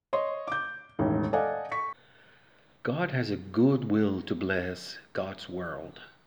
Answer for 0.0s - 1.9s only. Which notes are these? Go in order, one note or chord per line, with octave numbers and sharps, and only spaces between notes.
C#5 D#5 C6
D6 G6
E1 A1 D#3
A4 D5 D#5 F5 F#5 G#5
C#6 B6